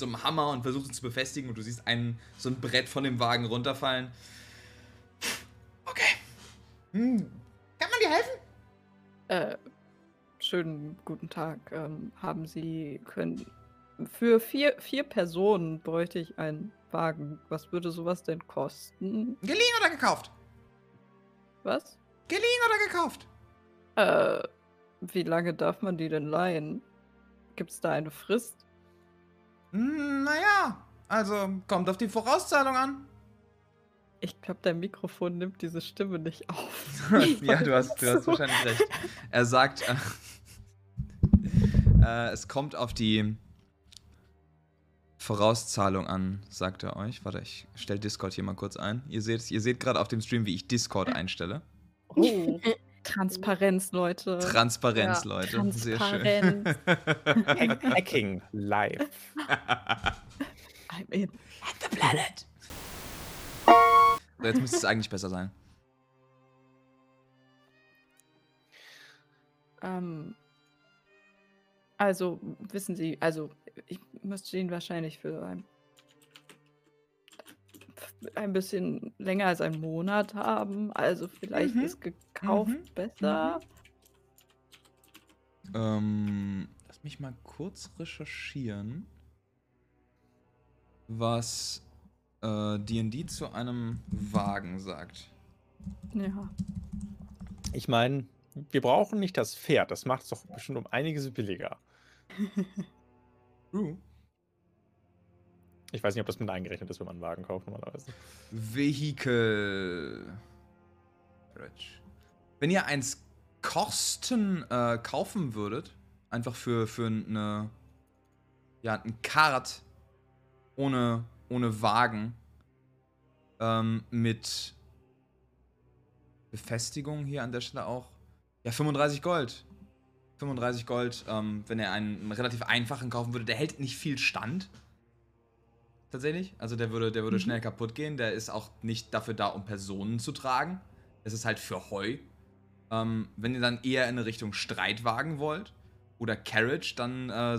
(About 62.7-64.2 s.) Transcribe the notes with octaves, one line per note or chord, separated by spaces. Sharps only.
A#4 F5 A#5 C#6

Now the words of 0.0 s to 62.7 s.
einem Hammer und versucht ihn zu befestigen und du siehst einen, so ein Brett von dem Wagen runterfallen. Okay. Hm. Kann man dir helfen? Äh, schönen guten Tag. Ähm, haben Sie können für vier, vier Personen bräuchte ich einen Wagen. Was würde sowas denn kosten? Geliehen oder gekauft? Was? Geliehen oder gekauft? Äh, wie lange darf man die denn leihen? Gibt es da eine Frist? Hm, naja, also kommt auf die Vorauszahlung an. Ich glaube, dein Mikrofon nimmt diese Stimme nicht auf. ja, du hast, du hast So. wahrscheinlich recht. Er sagt, äh, äh, es kommt auf die Vorauszahlung an, sagt er euch. Warte, ich stelle Discord hier mal kurz ein. Ihr seht, ihr seht gerade auf dem Stream, wie ich Discord einstelle. Oh. Transparenz, Leute. Transparenz, Ja, Leute. Sehr schön. Transparenz. Hack Hacking live. I'm in. The planet.